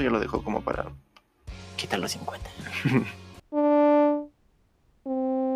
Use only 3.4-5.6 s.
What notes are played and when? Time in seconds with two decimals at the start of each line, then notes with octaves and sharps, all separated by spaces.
3.54 D4
5.07 C4